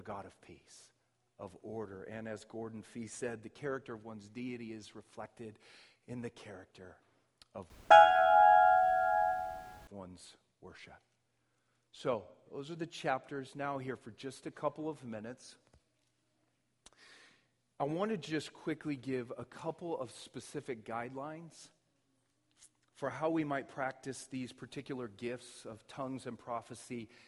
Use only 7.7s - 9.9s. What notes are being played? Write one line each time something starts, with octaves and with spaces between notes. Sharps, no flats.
E5 F#5 G#5 F6 G#6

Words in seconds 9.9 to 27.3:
one's worship. So, those are the chapters now here for just a couple of minutes. I want to just quickly give a couple of specific guidelines for how we might practice these particular gifts of tongues and prophecy